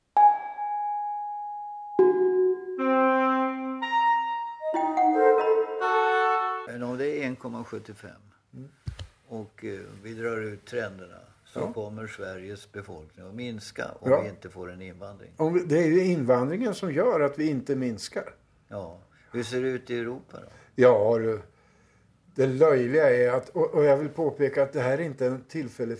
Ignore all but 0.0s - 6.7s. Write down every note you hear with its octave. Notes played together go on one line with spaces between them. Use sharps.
G#5
F#4
C4
A#5
D#5
D#4 E4 D#5 G5
F#5
A4 A#4 C5
A4 A#4 D#5 B5
F#4 A4